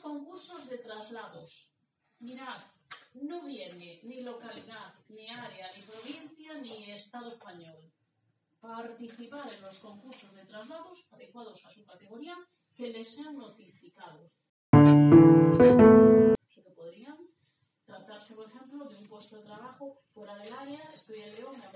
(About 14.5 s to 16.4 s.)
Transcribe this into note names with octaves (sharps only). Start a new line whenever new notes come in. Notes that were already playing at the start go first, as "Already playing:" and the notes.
D3
E3
B3
B3
A3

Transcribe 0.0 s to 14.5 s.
concursos de traslados. Mirad, no viene ni localidad, ni área, ni provincia, ni Estado español. Participar en los concursos de traslados adecuados a su categoría que les sean notificados.